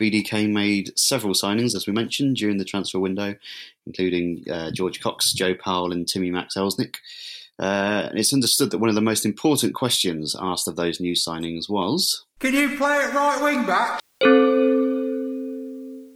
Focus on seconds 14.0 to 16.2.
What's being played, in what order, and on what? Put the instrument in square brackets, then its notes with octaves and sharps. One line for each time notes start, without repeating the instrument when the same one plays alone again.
[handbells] C4 A4 C5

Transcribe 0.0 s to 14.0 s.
BDK made several signings, as we mentioned, during the transfer window, including uh, George Cox, Joe Powell, and Timi Max Elšnik. Uh, it's understood that one of the most important questions asked of those new signings was Can you play it right wing back?